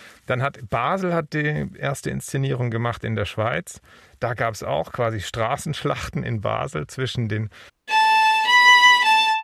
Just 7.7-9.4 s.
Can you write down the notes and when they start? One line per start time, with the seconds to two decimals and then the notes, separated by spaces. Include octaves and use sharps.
7.89 A5
8.47 B5
9.04 A5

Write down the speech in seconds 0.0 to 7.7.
Dann hat Basel hat die erste Inszenierung gemacht in der Schweiz. Da gab es auch quasi Straßenschlachten in Basel zwischen den